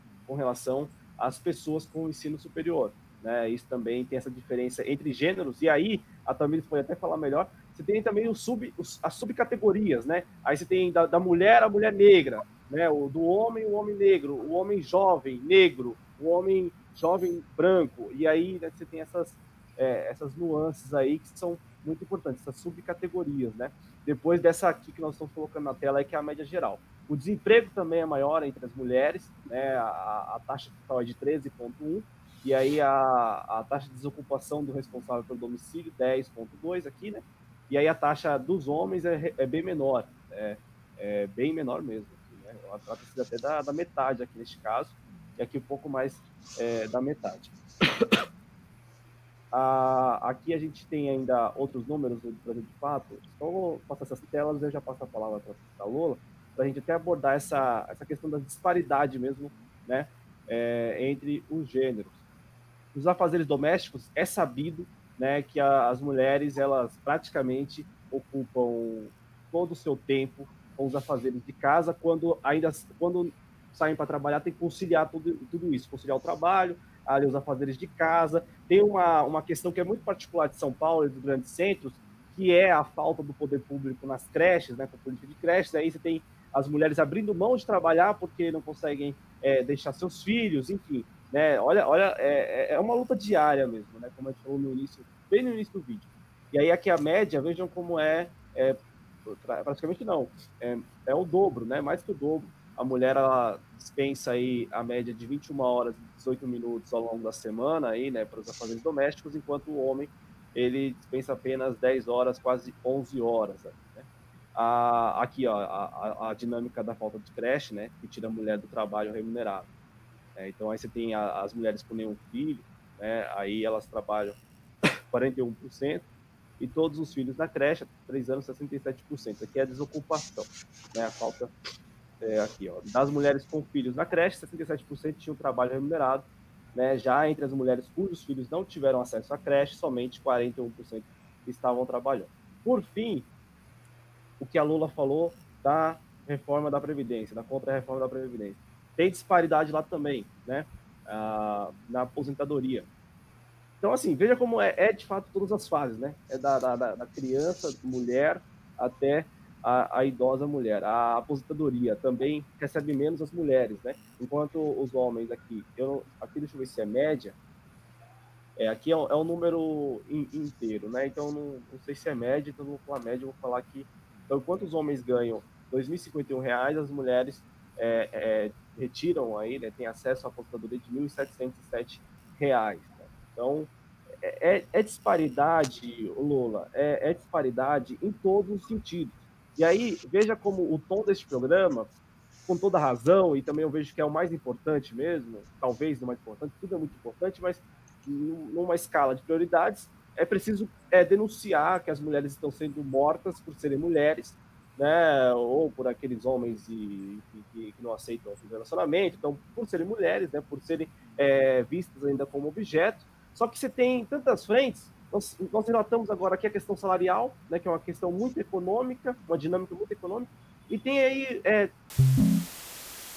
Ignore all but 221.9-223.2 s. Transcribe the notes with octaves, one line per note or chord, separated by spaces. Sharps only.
C3
F3 G#3 C4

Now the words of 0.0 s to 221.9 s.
com relação às pessoas com ensino superior. Né? Isso também tem essa diferença entre gêneros, e aí a Tamires pode até falar melhor. Você tem também os sub, as subcategorias, né? Aí você tem da, da mulher a mulher negra, né? O do homem o homem negro, o homem jovem negro, o homem jovem branco, e aí né, você tem essas é, essas nuances aí que são muito importantes, essas subcategorias, né? Depois dessa aqui que nós estamos colocando na tela, aí, que é a média geral. O desemprego também é maior entre as mulheres, né? A, a taxa total é de 13,1, e aí a, a taxa de desocupação do responsável pelo domicílio, 10,2 aqui, né? E aí a taxa dos homens é, é bem menor, é, é, bem menor mesmo. Assim, né? Ela até da, da metade aqui neste caso, e aqui um pouco mais é, da metade. Ah, aqui a gente tem ainda outros números do Brasil de fato. Então, vou passar essas telas e já passo a palavra para a Lola, para a gente até abordar essa, essa questão da disparidade mesmo né, é, entre os gêneros. Nos afazeres domésticos, é sabido né, que a, as mulheres elas praticamente ocupam todo o seu tempo com os afazeres de casa, quando ainda quando saem para trabalhar, tem que conciliar tudo, tudo isso, conciliar o trabalho, ali os afazeres de casa. Tem uma, uma questão que é muito particular de São Paulo e dos grandes centros, que é a falta do poder público nas creches, né, com a política de creches. Aí você tem as mulheres abrindo mão de trabalhar porque não conseguem é, deixar seus filhos, enfim. Né, olha, olha é, é, é uma luta diária mesmo, né, como a gente falou no início, bem no início do vídeo. E aí aqui a média, vejam como é, é praticamente não, é, é o dobro, né, mais que o dobro a mulher ela dispensa aí a média de 21 horas e 18 minutos ao longo da semana aí, né, para os afazeres domésticos, enquanto o homem ele dispensa apenas 10 horas, quase 11 horas. Né? A, aqui, ó, a, a, dinâmica da falta de creche, né, que tira a mulher do trabalho remunerado. É, então aí você tem a, as mulheres com nenhum filho, né, aí elas trabalham 41%, e todos os filhos na creche, 3 anos, 67%. Aqui é a desocupação, né, a falta é, aqui, ó, das mulheres com filhos na creche, 67% tinham trabalho remunerado, né? Já entre as mulheres cujos filhos não tiveram acesso à creche, somente 41% estavam trabalhando. Por fim, o que a Lula falou da reforma da Previdência, da contra-reforma da Previdência. Tem disparidade lá também, né? Ah, na aposentadoria. Então, assim, veja como é, é, de fato todas as fases, né? É da, da, da criança, mulher, até a, a, idosa mulher. A aposentadoria também recebe menos as mulheres, né? Enquanto os homens aqui, eu aqui deixa eu ver se é média, é, aqui é, é um número in, inteiro, né? Então não, não, sei se é média, então vou falar média, vou falar aqui. Então, enquanto os homens ganham R$ 2.051, as mulheres é, é, retiram aí, né, tem acesso à aposentadoria de R$ 1.707. Né? Então, é, é, é, disparidade, Lula, é, é disparidade em todos os sentidos. E aí, veja como o tom deste programa, com toda razão, e também eu vejo que é o mais importante mesmo, talvez o mais importante, tudo é muito importante, mas numa escala de prioridades, é preciso é, denunciar que as mulheres estão sendo mortas por serem mulheres, né, ou por aqueles homens e, que, que, não aceitam o relacionamento, então, por serem mulheres, né, por serem é, vistas ainda como objeto. Só que você tem tantas frentes nós, nós relatamos agora aqui a questão salarial, né, que é uma questão muito econômica, uma dinâmica muito econômica, e tem aí é,